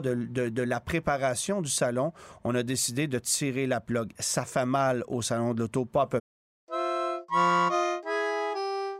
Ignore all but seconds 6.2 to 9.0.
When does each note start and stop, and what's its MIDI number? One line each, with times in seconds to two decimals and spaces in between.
6.71 7.17 65
6.71 7.17 72
6.71 7.17 76
7.31 7.68 53
7.31 7.68 83
7.31 7.68 85
7.70 7.96 65
7.70 7.96 75
8.05 8.53 64
8.05 8.53 68
8.05 8.53 80
8.54 8.96 67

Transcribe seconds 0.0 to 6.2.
de, de- de la préparation du salon, on a décidé de tirer la plug. Ça fait mal au salon de l'Auto, pas à peu